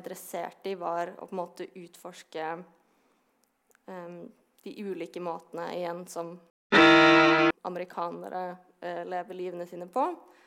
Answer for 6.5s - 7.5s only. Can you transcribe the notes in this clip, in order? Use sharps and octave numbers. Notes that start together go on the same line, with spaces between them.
D#3 E4